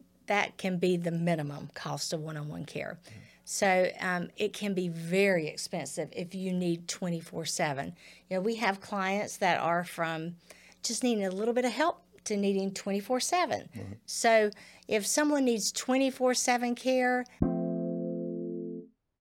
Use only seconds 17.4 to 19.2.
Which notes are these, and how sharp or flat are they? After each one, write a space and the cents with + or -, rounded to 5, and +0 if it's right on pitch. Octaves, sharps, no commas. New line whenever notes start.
F3 -10 A3 +0 C4 -25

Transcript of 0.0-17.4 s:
that can be the minimum cost of one-on-one care. Yeah. So um, it can be very expensive if you need 24/7. You know, we have clients that are from just needing a little bit of help to needing 24 7. So if someone needs 24 7 care,